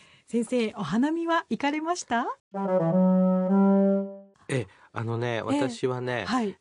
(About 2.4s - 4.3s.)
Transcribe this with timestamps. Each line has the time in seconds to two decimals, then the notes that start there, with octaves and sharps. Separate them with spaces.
2.55 G3
2.67 F#3
2.79 E3
2.93 F#3
3.49 G3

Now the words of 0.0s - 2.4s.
先生、お花見は行かれました？